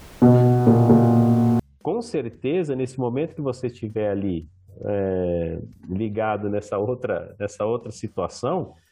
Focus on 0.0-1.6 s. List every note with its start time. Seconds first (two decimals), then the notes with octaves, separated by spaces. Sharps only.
0.22 B2
0.67 A#2
0.89 A#2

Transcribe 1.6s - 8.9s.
com certeza, nesse momento que você estiver ali é, ligado nessa outra, nessa outra situação,